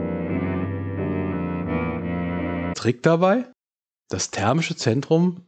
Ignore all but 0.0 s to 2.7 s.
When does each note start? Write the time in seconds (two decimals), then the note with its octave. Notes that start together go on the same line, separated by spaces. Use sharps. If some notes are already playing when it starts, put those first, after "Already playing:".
Already playing: F2 E3 G3 A#3 D4
0.28 F#2 C#3 E3 G#3 C4
0.63 G2
0.97 F#2 D3 G3 A#3 D4
1.32 F2
1.67 E2 A2 F3 A#3 D4 F4
2.02 F2
2.36 F3 A#3 D4